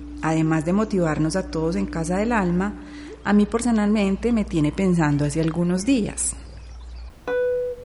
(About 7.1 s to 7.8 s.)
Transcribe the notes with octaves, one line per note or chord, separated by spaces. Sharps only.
B4